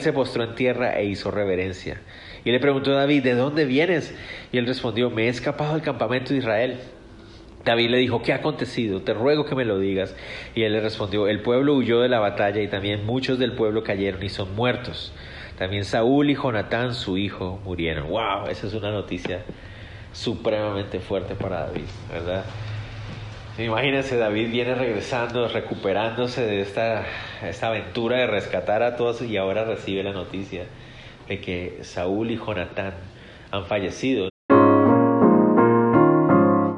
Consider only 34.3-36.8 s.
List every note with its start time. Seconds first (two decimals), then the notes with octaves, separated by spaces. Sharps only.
34.50 G#2 G#3 C#4 F4
34.86 A#2 A#3 C#4
35.21 A#2 F3 G#3 D#4
35.57 A#2 A#3 F4
35.93 D#3 C#4 F4
36.29 G#2 F3 C#4 F4